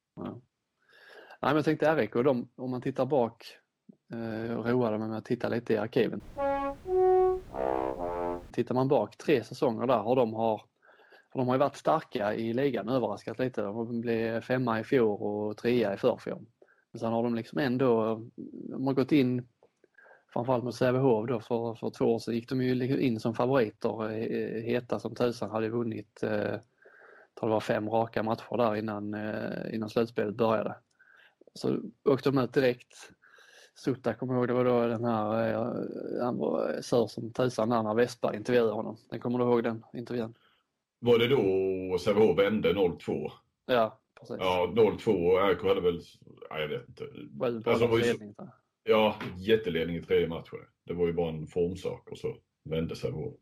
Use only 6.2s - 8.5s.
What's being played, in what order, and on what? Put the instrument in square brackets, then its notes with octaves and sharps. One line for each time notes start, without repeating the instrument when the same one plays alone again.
[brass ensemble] C#4
F#4
C2
F2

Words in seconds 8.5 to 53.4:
Tittar man bak tre säsonger där har de, har, de har ju varit starka i ligan, överraskat lite. De blev femma i fjol och trea i förfjol. Men sen har de liksom ändå, de har gått in framförallt mot Sävehof då för, för två år sedan gick de ju liksom in som favoriter, eh, heta som tusan, hade vunnit eh, det var fem raka matcher där innan, eh, innan slutspelet började. Så åkte de ut direkt. Sutta kommer ihåg, det var då den här, eh, han var eh, sur som tusan där när Westberg intervjuade honom. Den kommer du ihåg den intervjun? Var det då Sävehof vände 0-2? Ja, precis. Ja, 0-2 och RIK hade väl, nej, jag vet inte. Sju alltså, var ju, Ja, jätteledning i tredje matchen. Det var ju bara en formsak och så vände vår.